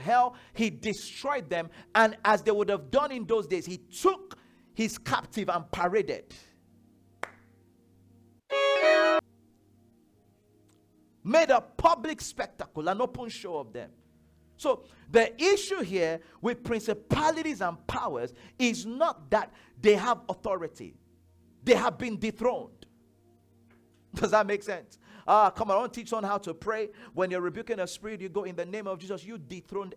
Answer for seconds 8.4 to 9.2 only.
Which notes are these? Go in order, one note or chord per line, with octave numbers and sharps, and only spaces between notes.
G#4 C#5
F#4
E4 D#5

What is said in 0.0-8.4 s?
hell. He destroyed them. And as they would have done in those days, he took his captive and paraded.